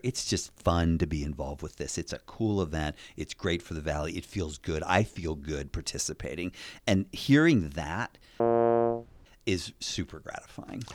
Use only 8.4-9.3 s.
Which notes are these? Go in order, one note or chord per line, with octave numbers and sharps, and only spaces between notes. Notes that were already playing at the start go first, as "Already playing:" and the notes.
Already playing: A#2